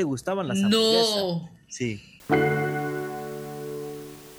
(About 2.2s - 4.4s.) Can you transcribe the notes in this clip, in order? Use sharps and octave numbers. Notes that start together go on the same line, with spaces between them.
D3 A3 F#4 F#6 C7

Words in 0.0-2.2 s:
gustaban las hamburguesas. No. Sí,